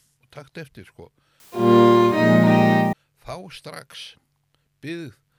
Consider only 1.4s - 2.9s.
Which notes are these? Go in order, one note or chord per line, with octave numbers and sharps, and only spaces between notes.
A#2 G3 A#3 F4
A#2 F3 G#3 D#4
D#4 G4